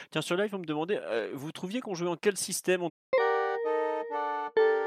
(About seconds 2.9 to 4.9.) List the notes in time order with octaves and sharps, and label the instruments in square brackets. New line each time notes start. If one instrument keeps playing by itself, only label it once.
[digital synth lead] C5
[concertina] G4 D5 F#5 [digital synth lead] A#4
[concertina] D#4 A4 D#5
D4 A4 D5 F#5
[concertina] D4 G4 A#4 [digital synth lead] A4